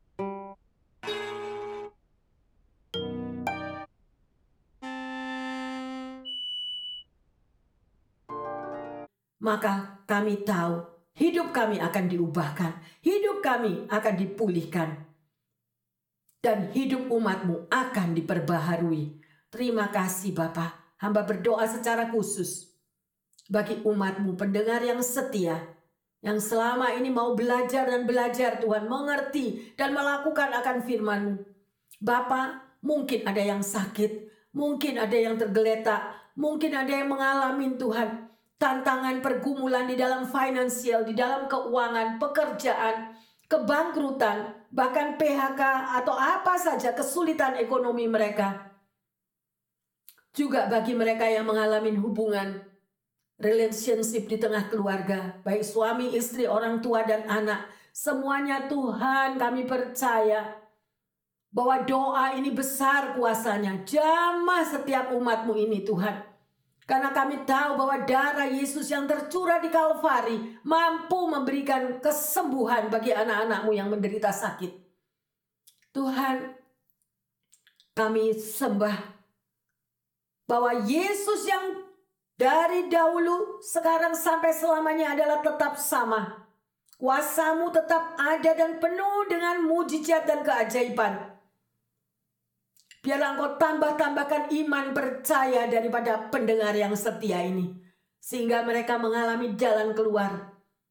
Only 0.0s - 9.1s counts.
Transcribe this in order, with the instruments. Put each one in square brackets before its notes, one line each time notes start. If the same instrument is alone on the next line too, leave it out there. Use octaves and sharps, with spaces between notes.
[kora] G3
[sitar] A2 G#4
[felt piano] F#2 B2 D#3 [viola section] B3 [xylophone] A#4
[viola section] D#4 D5 [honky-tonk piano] G5 [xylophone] D7
[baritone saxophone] C4 [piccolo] A5
[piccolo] F#7
[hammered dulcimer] A#2 D3 C6
G4
F#4 F#5
G#4 F5 A#5
A#4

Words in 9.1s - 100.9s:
maka kami tahu hidup kami akan diubahkan, hidup kami akan dipulihkan, dan hidup umatmu akan diperbaharui. Terima kasih Bapa. Hamba berdoa secara khusus bagi umatmu pendengar yang setia yang selama ini mau belajar dan belajar Tuhan mengerti dan melakukan akan firman-Mu. Bapak, mungkin ada yang sakit, mungkin ada yang tergeletak, mungkin ada yang mengalami Tuhan. Tantangan pergumulan di dalam finansial, di dalam keuangan, pekerjaan, kebangkrutan, bahkan PHK atau apa saja kesulitan ekonomi mereka. Juga bagi mereka yang mengalami hubungan relationship di tengah keluarga, baik suami, istri, orang tua dan anak, semuanya Tuhan kami percaya bahwa doa ini besar kuasanya. Jamah setiap umatmu ini Tuhan. Karena kami tahu bahwa darah Yesus yang tercurah di Kalvari mampu memberikan kesembuhan bagi anak-anakmu yang menderita sakit. Tuhan, kami sembah bahwa Yesus yang dari dahulu, sekarang sampai selamanya adalah tetap sama. Kuasamu tetap ada dan penuh dengan mujizat dan keajaiban. Biarlah engkau tambah-tambahkan iman percaya daripada pendengar yang setia ini. Sehingga mereka mengalami jalan keluar.